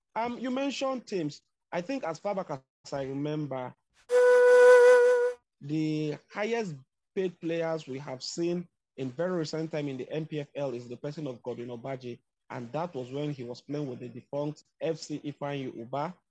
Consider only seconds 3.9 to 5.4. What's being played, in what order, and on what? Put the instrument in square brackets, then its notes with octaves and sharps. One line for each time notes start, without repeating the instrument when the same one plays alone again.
[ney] B4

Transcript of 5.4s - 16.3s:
the highest paid players we have seen in very recent time in the NPFL is the person of Godwin Obaje. And that was when he was playing with the defunct FC Ifeanyi Ubah,